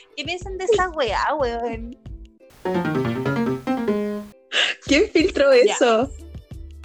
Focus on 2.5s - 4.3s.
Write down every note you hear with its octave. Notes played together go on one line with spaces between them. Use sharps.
F#3
F3
D#3
C3
A#2
C3
C#3
A#3
C3
C4
A#3
G#3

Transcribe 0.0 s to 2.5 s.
¿Qué piensan de esa weá, weón?